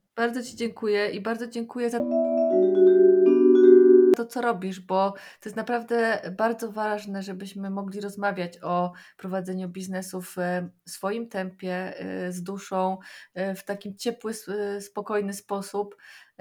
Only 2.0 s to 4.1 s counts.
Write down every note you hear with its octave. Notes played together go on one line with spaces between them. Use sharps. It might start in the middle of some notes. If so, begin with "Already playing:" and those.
Already playing: B3 E4 D5
E5
D5
E5
G3 D4 F#4
G4
F#4
G4
B3 D4 F#4
F#4
G4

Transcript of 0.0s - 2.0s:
Bardzo Ci dziękuję i bardzo dziękuję za